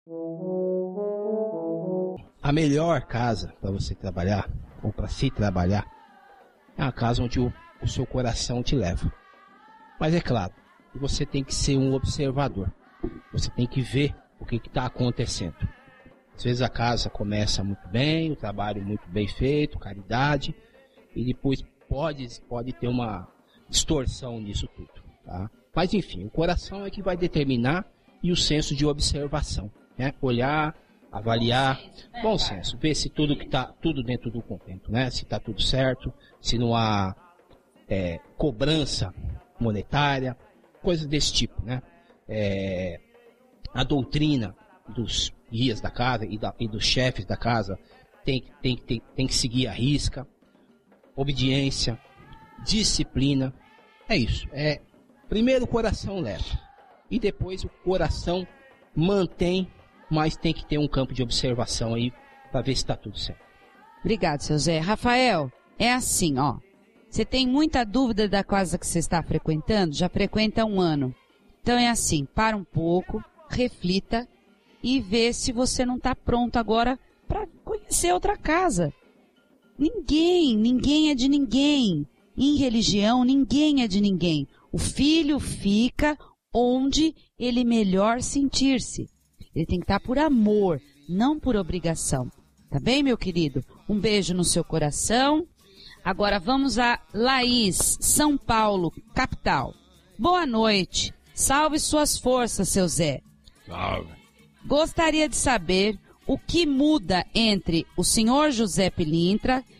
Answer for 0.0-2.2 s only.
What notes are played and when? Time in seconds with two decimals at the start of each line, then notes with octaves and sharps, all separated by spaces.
0.09 E3
0.38 F#3
0.95 G#3
1.24 A3
1.53 E3
1.82 F#3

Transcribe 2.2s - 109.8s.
a melhor casa para você trabalhar, ou para se trabalhar, é a casa onde o, o seu coração te leva. Mas é claro, você tem que ser um observador. Você tem que ver o que está acontecendo. Às vezes a casa começa muito bem, o trabalho muito bem feito, caridade, e depois pode, pode ter uma distorção nisso tudo. Tá? Mas enfim, o coração é que vai determinar e o senso de observação. Né? Olhar, avaliar, bom senso, ver se tudo que tá tudo dentro do contento, né? Se está tudo certo, se não há é, cobrança monetária, coisas desse tipo, né? É, a doutrina dos guias da casa e, da, e dos chefes da casa tem, tem, tem, tem que seguir a risca, obediência, disciplina, é isso. É primeiro o coração leva e depois o coração mantém, mas tem que ter um campo de observação aí para ver se está tudo certo. Obrigado, seu Zé. Rafael, é assim, ó. Você tem muita dúvida da casa que você está frequentando? Já frequenta há um ano. Então é assim, para um pouco, reflita e vê se você não está pronto agora para conhecer outra casa. Ninguém, ninguém é de ninguém. Em religião, ninguém é de ninguém. O filho fica onde ele melhor sentir-se. Ele tem que estar por amor, não por obrigação. Tá bem, meu querido? Um beijo no seu coração. Agora vamos a Laís, São Paulo, capital. Boa noite. Salve suas forças, seu Zé. Salve. Gostaria de saber o que muda entre o senhor José Pilintra